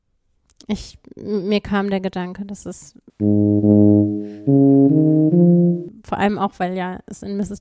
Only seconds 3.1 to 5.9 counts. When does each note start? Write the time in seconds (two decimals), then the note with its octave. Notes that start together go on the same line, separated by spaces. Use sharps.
3.21 G#2
3.63 G#2
4.47 C#3
4.90 D#3
5.32 F3